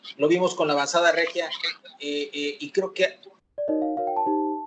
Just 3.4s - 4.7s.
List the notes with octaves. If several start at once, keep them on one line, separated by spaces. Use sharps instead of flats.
D5
D#4 F#4 A#4 C#5 D#5
F5
D#4 F#4 A#4 C#5 F5
G5
A5
D#4 G4 C5